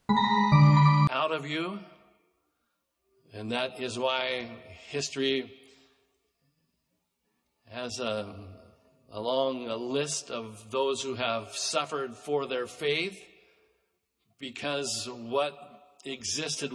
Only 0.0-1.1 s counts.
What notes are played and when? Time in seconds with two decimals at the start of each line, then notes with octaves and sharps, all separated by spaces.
0.09 G#3 B5
0.17 A#5
0.24 B5
0.52 D3 D6
0.77 B5
0.85 D6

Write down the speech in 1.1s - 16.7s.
out of you. And that is why history has a, a long a list of those who have suffered for their faith because what existed